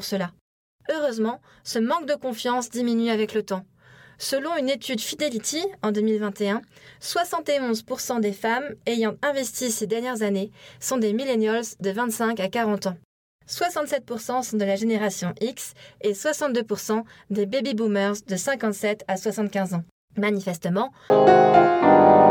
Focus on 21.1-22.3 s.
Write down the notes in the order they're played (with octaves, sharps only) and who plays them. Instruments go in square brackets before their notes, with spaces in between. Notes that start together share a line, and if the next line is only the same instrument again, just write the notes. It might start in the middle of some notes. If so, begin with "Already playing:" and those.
Already playing: [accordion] C3 D#3 G#3 C4 [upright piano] G#4
[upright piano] F#4
F4
[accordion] G#2 D#3 G3 B3 D#4 [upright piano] D4